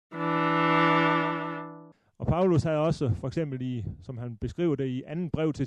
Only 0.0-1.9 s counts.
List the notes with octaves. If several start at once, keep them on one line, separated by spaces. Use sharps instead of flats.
E3 D4